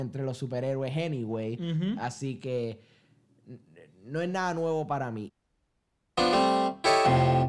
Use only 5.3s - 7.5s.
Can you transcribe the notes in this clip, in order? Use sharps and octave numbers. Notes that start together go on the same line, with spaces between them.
F3 B3 D4
G3 A3 C4
E4 G4 A4 C#5 D#5 E5
F2 A2 C3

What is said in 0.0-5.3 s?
entre los superhéroes anyway. Así que no es nada nuevo para mí.